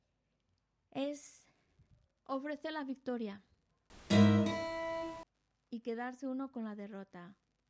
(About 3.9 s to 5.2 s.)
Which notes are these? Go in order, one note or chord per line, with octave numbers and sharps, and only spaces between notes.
G#2 E4 A#4 D#5 E5
E4